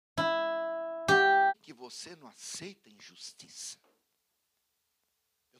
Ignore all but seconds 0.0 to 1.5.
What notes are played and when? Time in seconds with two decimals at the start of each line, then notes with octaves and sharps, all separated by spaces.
0.17 E4
1.08 G4